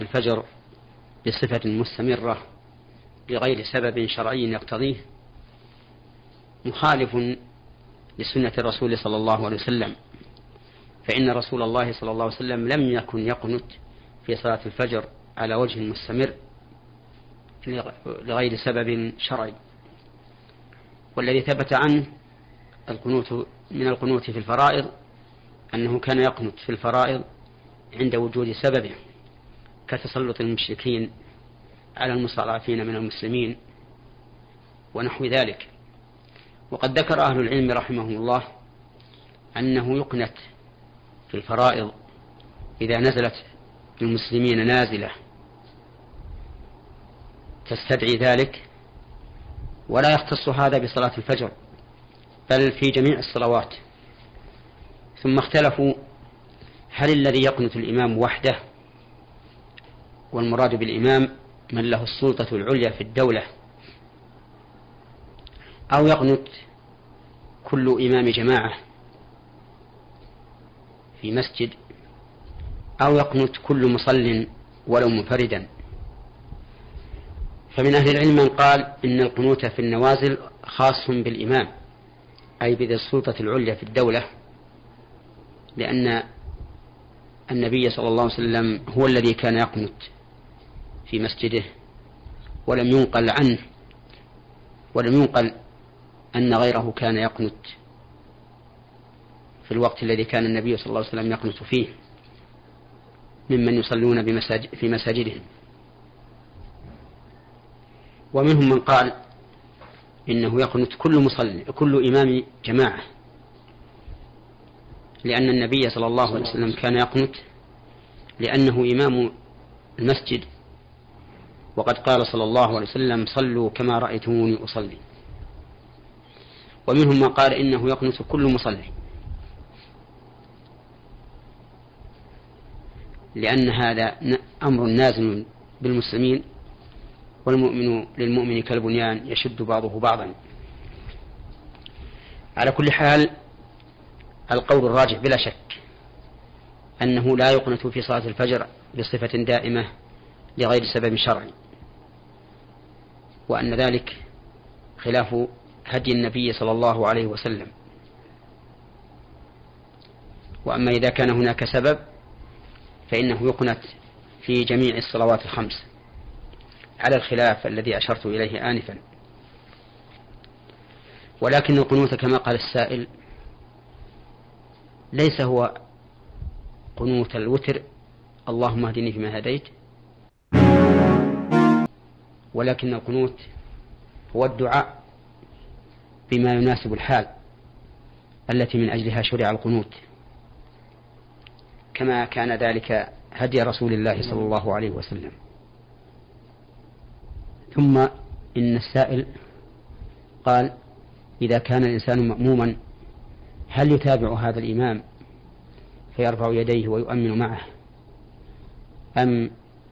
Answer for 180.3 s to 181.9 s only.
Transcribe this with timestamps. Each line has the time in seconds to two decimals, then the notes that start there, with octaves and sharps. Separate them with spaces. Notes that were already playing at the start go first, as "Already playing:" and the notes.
180.52 F2 B2 D3 F#3 G#3 C#4
181.50 D#3 A#3 F4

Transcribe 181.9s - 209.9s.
ولكن القنوت هو الدعاء بما يناسب الحال التي من أجلها شرع القنوت. كما كان ذلك هدي رسول الله صلى الله عليه وسلم. ثم إن السائل قال إذا كان الإنسان مأموما هل يتابع هذا الإمام فيرفع يديه ويؤمن معه أم